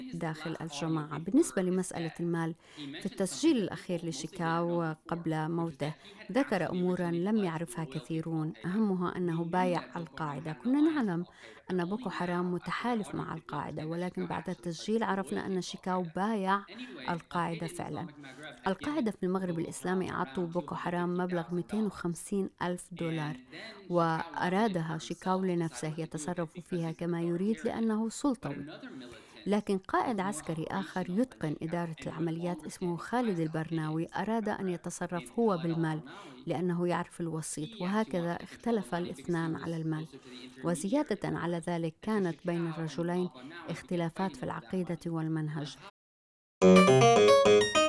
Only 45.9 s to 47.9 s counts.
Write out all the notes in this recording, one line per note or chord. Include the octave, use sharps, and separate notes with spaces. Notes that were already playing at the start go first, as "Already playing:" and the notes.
F#2
D5
C3
A#3
G#2
C#5
G#2
A#5
D#4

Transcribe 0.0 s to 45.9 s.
داخل الجماعة. بالنسبة لمسألة المال في التسجيل الأخير لشيكاو قبل موته. ذكر أمورا لم يعرفها كثيرون. أهمها أنه بايع القاعدة. كنا نعلم أن بوكو حرام متحالف مع القاعدة ولكن بعد التسجيل عرفنا أن شيكاو بايع القاعدة فعلا. القاعدة في المغرب الإسلامي أعطوا بوكو حرام مبلغ 250 ألف دولار وأرادها شيكاو لنفسه يتصرف فيها كما يريد لأنه سلطوي. لكن قائد عسكري آخر يتقن إدارة العمليات اسمه خالد البرناوي أراد أن يتصرف هو بالمال لأنه يعرف الوسيط وهكذا اختلف الاثنان على المال. وزيادة على ذلك كانت بين الرجلين اختلافات في العقيدة والمنهج.